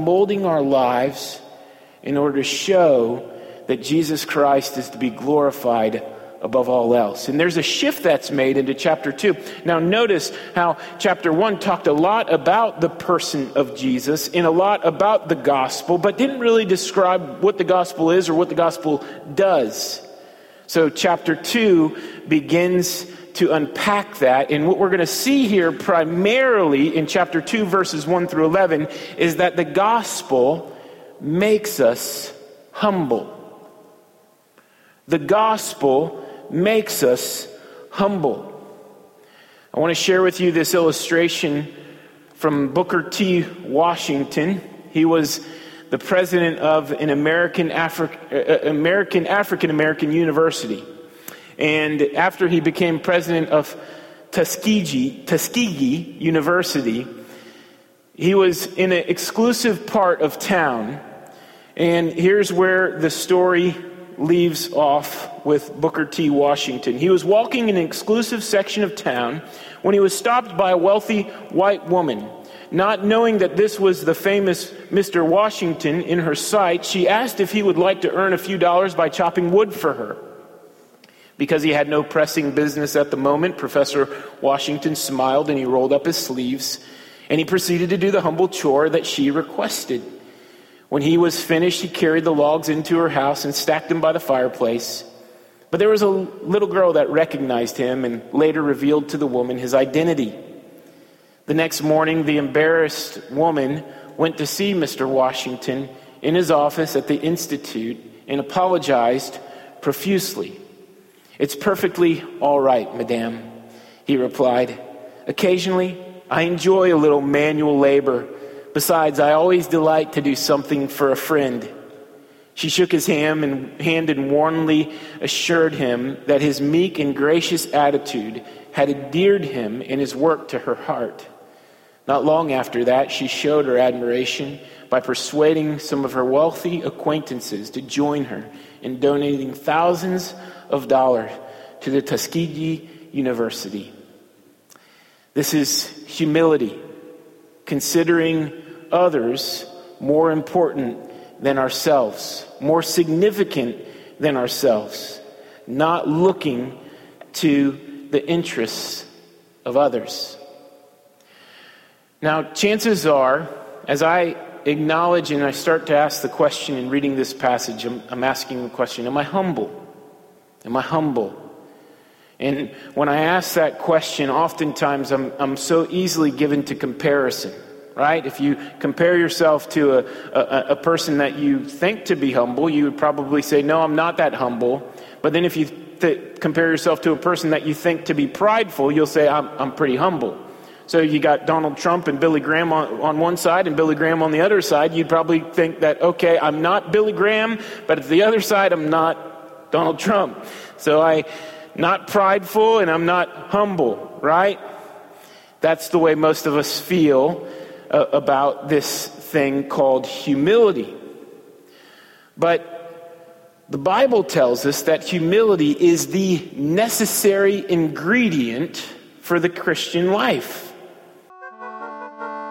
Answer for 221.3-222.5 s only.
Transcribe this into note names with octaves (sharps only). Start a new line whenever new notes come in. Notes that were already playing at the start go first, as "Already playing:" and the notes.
Already playing: F#4
C5
A3
B4
D4 A#4
B4
A3
A#4